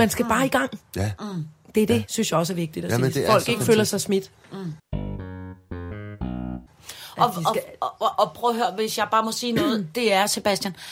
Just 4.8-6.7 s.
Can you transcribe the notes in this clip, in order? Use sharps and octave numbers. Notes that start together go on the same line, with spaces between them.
G1
F#2
F2
G#2
B1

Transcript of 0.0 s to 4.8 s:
Man skal bare i gang. Ja. Det er det, synes jeg også er vigtigt at Jamen, sige. Folk ikke fantastisk. føler sig smidt.